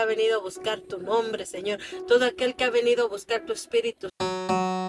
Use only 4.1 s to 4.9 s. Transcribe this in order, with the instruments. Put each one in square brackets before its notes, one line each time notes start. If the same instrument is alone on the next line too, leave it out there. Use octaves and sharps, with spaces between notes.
[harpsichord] F#3
F#3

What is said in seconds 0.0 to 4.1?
venido a buscar tu nombre, Señor, todo aquel que ha venido a buscar tu Espíritu